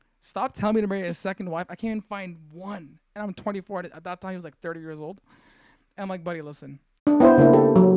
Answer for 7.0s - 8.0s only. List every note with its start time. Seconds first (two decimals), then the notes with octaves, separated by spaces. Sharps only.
7.07 D4
7.20 B3 E4 C5
7.38 C#3 A#3 D4 E4
7.53 G4 A4
7.76 F#3